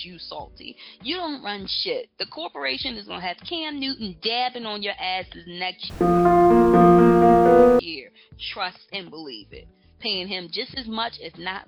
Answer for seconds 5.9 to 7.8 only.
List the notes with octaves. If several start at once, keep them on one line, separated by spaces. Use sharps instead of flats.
F3
F4
A#3
F3
A#3
A#3
B3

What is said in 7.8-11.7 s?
year. Trust and believe it. Paying him just as much, if not